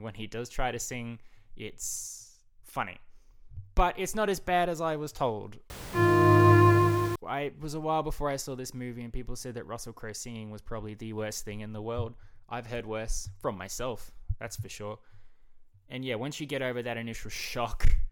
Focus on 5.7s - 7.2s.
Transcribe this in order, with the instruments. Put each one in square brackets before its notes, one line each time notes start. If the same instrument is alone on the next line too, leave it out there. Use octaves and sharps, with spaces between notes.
[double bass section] G#2 D#3 [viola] F4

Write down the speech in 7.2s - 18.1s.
I, it was a while before I saw this movie, and people said that Russell Crowe singing was probably the worst thing in the world. I've heard worse from myself, that's for sure. And yeah, once you get over that initial shock,